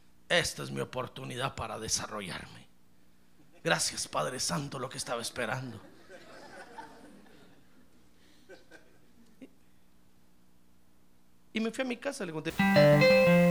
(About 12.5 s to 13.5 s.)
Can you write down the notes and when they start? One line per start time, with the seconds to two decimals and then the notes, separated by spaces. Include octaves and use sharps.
12.59 G3
12.76 D3 D5
12.92 G3
13.01 C5
13.10 G3
13.27 F3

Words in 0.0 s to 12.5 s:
esta es mi oportunidad para desarrollarme. Gracias, Padre Santo, lo que estaba esperando. Y me fui a mi casa, le conté